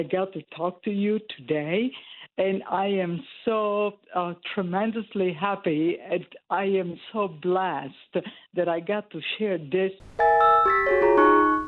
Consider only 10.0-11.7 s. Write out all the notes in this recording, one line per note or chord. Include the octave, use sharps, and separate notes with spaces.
A#4 E5 G#5 A6
E6
G4 A6 B6
F#4 G#4 C#5
F4 G#4 A#5
D#4 C#6 F#6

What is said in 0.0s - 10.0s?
got to talk to you today, and I am so uh, tremendously happy, and I am so blessed that I got to share this